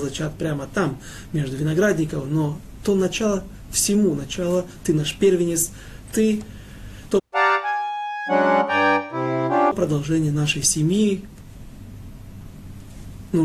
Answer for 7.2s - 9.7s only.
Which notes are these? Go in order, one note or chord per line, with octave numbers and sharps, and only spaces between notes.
G4 D5 F5 F#5 A5 A#5
G#5
F#3 G#3 C#4 D4 F#5
G2 D5 G5 G#5 A#5
C3 E4
C#4 D4 F4 G4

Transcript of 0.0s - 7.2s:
зачат прямо там, между виноградников, но то начало всему, начало, ты наш первенец, ты то